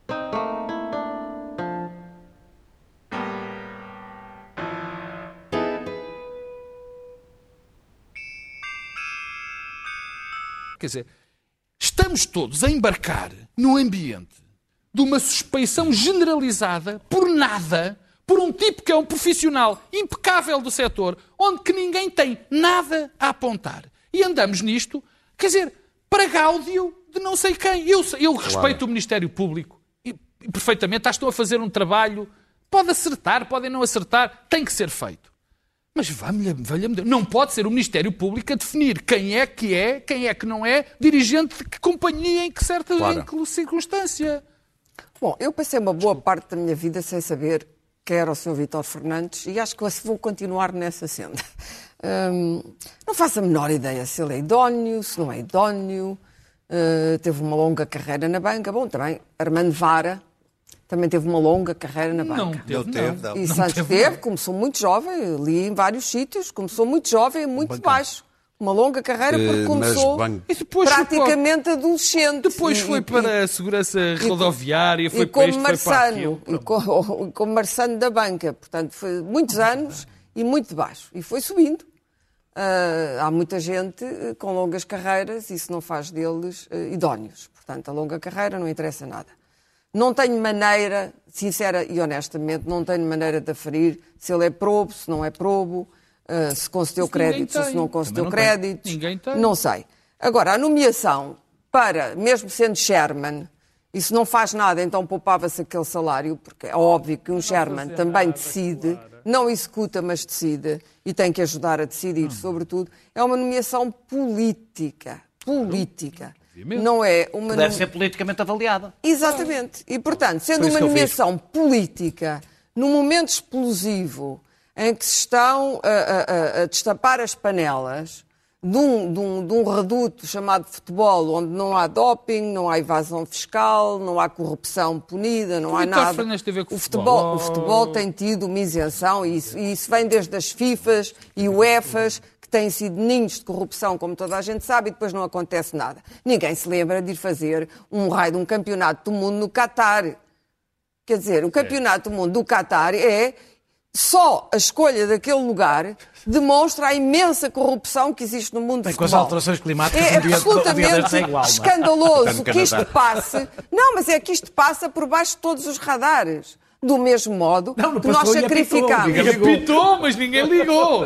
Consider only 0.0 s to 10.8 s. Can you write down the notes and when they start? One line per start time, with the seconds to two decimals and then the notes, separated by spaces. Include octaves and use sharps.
0.09 C4 D#4
0.33 A3 A#3
0.69 E4
0.92 D4
1.58 F3
3.12 A2 G3 A#3 B3
4.57 G#1 E3 F3
5.52 B3 D#4 E4 G#4 A4 B4
5.86 B4
8.16 C#7 D7 E7
8.63 D6 G6 C7 F7
8.96 E6 F6 G#6 C#7 D#7 E7
9.85 D#6 F#6 G6 C#7
10.32 E6 G6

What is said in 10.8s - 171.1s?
Quer dizer, estamos todos a embarcar num ambiente de uma suspeição generalizada por nada, por um tipo que é um profissional impecável do setor, onde que ninguém tem nada a apontar. E andamos nisto, quer dizer, para gáudio de não sei quem. Eu, eu respeito o Ministério Público e, e perfeitamente, estão a fazer um trabalho. Pode acertar, podem não acertar, tem que ser feito. Mas valha-me valha Deus, não pode ser o Ministério Público a definir quem é que é, quem é que não é, dirigente de que companhia, em que certa Claro. em que circunstância. Bom, eu passei uma boa parte da minha vida sem saber quem era o Sr. Vítor Fernandes e acho que vou continuar nessa senda. Hum, não faço a menor ideia se ele é idóneo, se não é idóneo. Uh, teve uma longa carreira na banca. Bom, também Armando Vara também teve uma longa carreira na banca. Não teve, Não teve, não. E Não Santos teve, teve, começou muito jovem, li em vários sítios, começou muito jovem e muito baixo. Uma longa carreira porque Eh, mas começou E depois praticamente adolescente. Depois E- foi e- para a segurança rodoviária, foi e para como isto, foi para Marçano, aquilo. e como, Marçano da banca. Portanto, foi muitos anos e muito de baixo. E foi subindo. Ah, há muita gente eh, com longas carreiras e isso não faz deles eh, idóneos. Portanto, a longa carreira não interessa nada. Não tenho maneira, sincera e honestamente, não tenho maneira de aferir se ele é probo, se não é probo, ah, se concedeu créditos ou se não concedeu não créditos. Ninguém tem. Não sei. Agora, a nomeação para, mesmo sendo Sherman, isso não faz nada, então poupava-se aquele salário, porque é óbvio que um Sherman também decide, não executa, mas decide, e tem que ajudar a decidir, sobretudo. É uma nomeação política. Política. Não é uma Deve nome- ser politicamente avaliada. Exatamente. E, portanto, sendo uma nomeação política, num momento explosivo em que se estão a, a- a- destapar as panelas de um, de um- de um reduto chamado futebol, onde não há doping, não há evasão fiscal, não há corrupção punida, não O há Vítor nada. O futebol, futebol. o futebol tem tido uma isenção e isso, e isso vem desde as FIFAs e UEFAs, que têm sido ninhos de corrupção, como toda a gente sabe, e depois não acontece nada. Ninguém se lembra de ir fazer um raio de um campeonato do mundo no Qatar. Quer dizer, o campeonato do mundo do Qatar é só a escolha daquele lugar demonstra a imensa corrupção que existe no mundo Bem, do com as futebol. alterações climáticas, é um dia- absolutamente é igual, é? escandaloso que isto passe. Não, mas é que isto passa por baixo de todos os radares. Do mesmo modo Não, não que nós e apitou, sacrificamos. diga-me. Apitou, mas ninguém ligou.